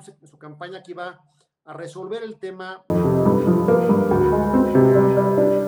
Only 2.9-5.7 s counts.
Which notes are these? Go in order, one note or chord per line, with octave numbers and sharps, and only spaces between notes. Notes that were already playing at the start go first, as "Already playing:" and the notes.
Already playing: F2 D#3
C3
G2
F3
A#3
G2
D2
G#3
C4
C3
G3
G3
D4